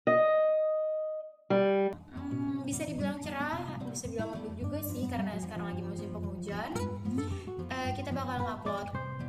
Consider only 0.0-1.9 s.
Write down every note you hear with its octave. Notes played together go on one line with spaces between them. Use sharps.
D#5
G3